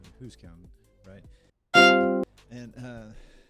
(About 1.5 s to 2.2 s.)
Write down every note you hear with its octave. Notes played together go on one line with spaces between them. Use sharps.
G3 C4 F4 C5 F5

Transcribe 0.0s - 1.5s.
Who's counting, right?